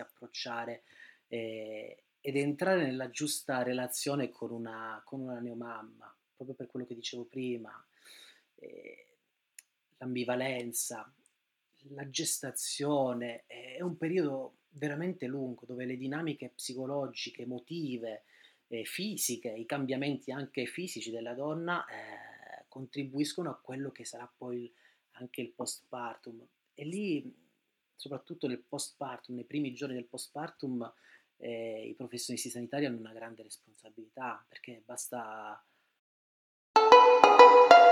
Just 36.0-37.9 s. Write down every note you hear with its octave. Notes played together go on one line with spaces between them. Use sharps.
A4
B4
G#4
B4
F5